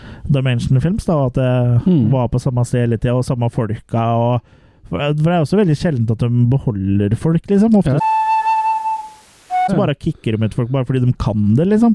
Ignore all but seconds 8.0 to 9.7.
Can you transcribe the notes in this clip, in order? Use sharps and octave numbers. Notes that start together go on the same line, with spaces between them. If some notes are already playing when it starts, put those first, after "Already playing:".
Already playing: A5
F#5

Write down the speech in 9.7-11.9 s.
så bare kicker de ut folk bare fordi de kan det, liksom.